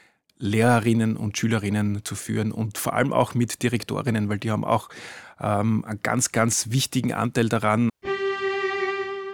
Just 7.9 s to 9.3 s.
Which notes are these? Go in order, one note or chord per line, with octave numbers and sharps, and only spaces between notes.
G4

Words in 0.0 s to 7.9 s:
Lehrerinnen und Schülerinnen zu führen und vor allem auch mit Direktorinnen, weil die haben auch ähm, einen ganz, ganz wichtigen Anteil daran.